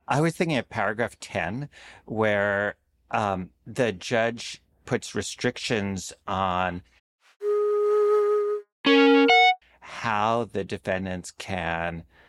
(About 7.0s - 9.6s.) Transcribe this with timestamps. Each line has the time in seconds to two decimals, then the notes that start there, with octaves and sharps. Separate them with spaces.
7.42 G#4
8.86 C#4 A#4
9.30 F#5